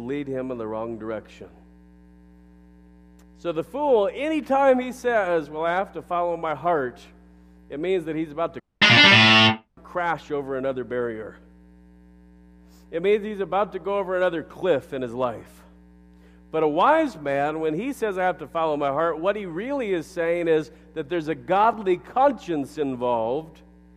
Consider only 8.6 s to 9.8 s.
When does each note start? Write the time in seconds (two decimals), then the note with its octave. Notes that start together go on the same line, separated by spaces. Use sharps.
8.82 G#3
8.90 A#2
8.97 D4
9.04 G3
9.11 A2